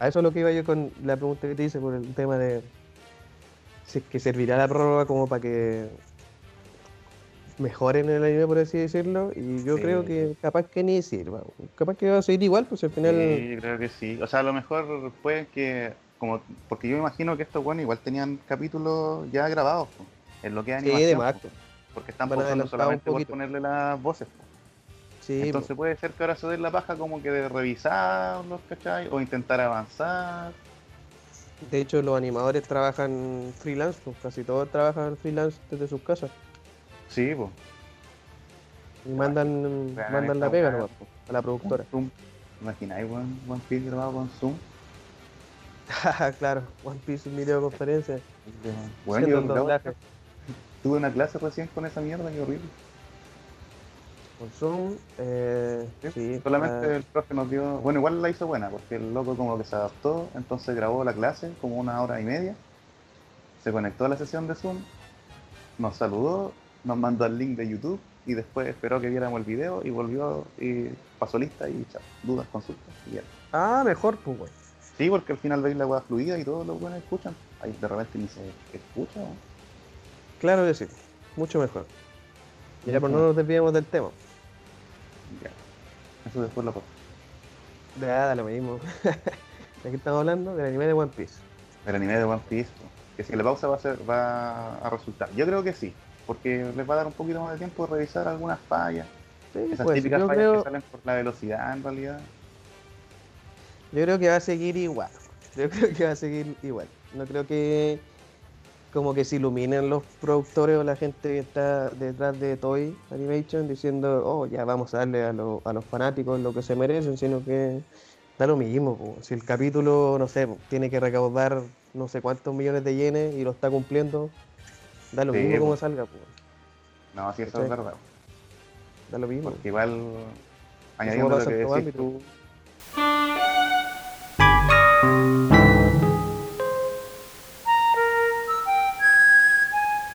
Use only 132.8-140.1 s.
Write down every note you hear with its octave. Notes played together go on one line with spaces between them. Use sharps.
D4
F#5
G1 G#5 B5 D6 G#6
D5 C#6 D#6 F6 A#6
C3
C#2 G#2 D3 E3 G5 B6
G#4
C5
A#5
A#4
E6
G5
G#6
G#5